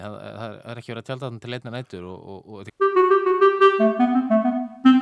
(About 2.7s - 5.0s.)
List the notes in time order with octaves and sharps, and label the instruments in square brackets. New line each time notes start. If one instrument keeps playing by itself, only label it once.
[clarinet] G4
F#4
G4
F#4
G4
G4
A3
B3
C4
A3
B3
C4